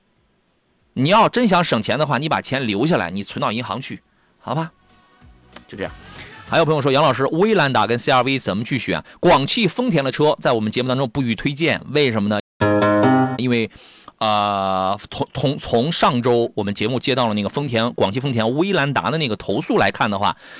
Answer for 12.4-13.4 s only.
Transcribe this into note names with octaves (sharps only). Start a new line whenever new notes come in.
G#2
G#2
C3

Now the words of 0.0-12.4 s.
你要真想省钱的话，你把钱留下来，你存到银行去，好吧？就这样。还有朋友说，杨老师，威兰达跟 CRV 怎么去选？广汽丰田的车在我们节目当中不予推荐，为什么呢？